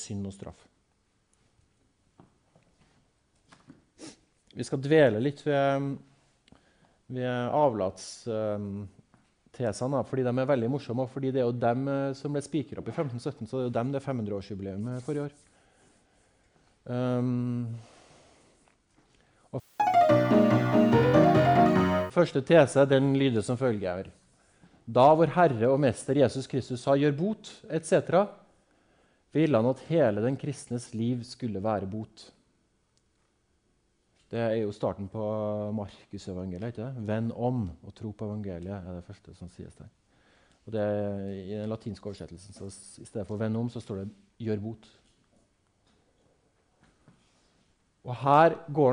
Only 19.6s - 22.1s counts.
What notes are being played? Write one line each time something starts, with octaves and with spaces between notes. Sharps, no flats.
G#5
F#5
F5
D#5
B1 D5
A#2 G#3 D#4
B1
A#2 G#3 D#4
F1 A#4
B4
D#2 D#3 F#3 D5
F5
F1 D#5
F5
D#2 D#3 F#3 F5
D#5
F#2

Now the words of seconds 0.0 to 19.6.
synd og straff. Vi skal dvele litt ved ved avlatstesene, fordi de er veldig morsomme. og fordi det er jo dem eh, som ble spikra opp i 1517, så det er jo dem det er 500-årsjubileum for i år. Um, og